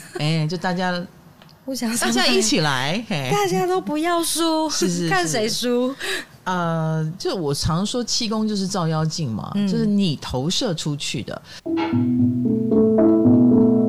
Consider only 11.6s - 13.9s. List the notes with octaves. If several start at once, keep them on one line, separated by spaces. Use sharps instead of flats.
E4
B2
B2
A3
A3
E4
B2
A3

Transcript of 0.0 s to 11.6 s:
哎，就大家互相大家一起来，大家都不要输，是是是。看谁输。呃，就我常说七宫就是照妖镜嘛，嗯，就是你投射出去的，